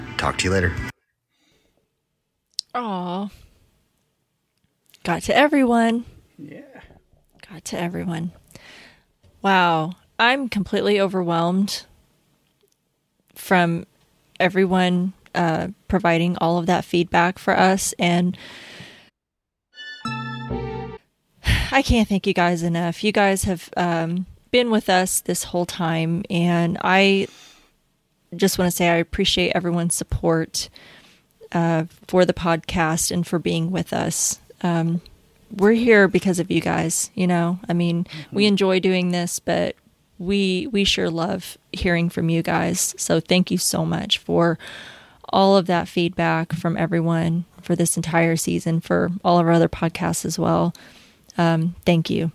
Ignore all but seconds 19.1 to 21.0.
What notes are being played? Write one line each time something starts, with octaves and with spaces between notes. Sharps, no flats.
F#6 A6
C3 A#3 A5 E6 A6
B1 G4 A4 A#4